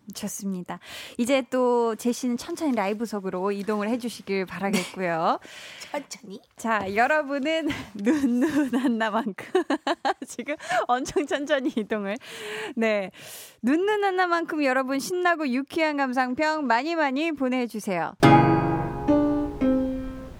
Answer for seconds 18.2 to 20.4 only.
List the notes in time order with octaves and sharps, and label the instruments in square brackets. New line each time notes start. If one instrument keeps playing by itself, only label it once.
[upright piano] F#1 E3 [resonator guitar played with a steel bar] A#2 C#3 G#4
[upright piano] D4
C4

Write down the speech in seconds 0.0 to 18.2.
좋습니다. 이제 또 제시는 천천히 라이브석으로 이동을 해 주시길 바라겠고요. 천천히. 자, 여러분은 눈누난나만큼 지금 엄청 천천히 이동을. 네. 눈누난나만큼 여러분 신나고 유쾌한 감상평 많이 많이 보내 주세요.